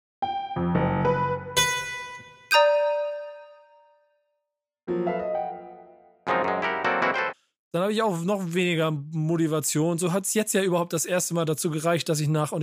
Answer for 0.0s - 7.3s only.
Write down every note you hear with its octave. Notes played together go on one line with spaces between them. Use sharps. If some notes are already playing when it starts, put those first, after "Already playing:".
G5
F2
F#1
B4
B4
D5 A#5 D#6 G6 D#7
F3 F#3 A#3
A4 B4 E5 F5
D#5
F#5 G5
F#2 C#3 F3 G#3 C4 D#4
F#2 G#3
E4 G4 A#4 F#5
F#3 A#3 C4 F#4 A4 D5
E3 G#3 A#3 C4 E4 F#4
A4 B4 C5 G5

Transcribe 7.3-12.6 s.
Dann habe ich auch noch weniger Motivation. So hat es jetzt ja überhaupt das erste Mal dazu gereicht, dass ich nach, und